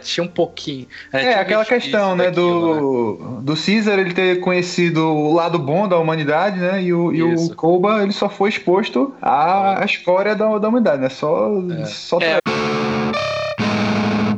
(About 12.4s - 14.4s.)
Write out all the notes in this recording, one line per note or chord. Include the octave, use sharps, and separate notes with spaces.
A3 F#4 A4 C5
D5 D#5
A2 G#3 A3 B3 D#5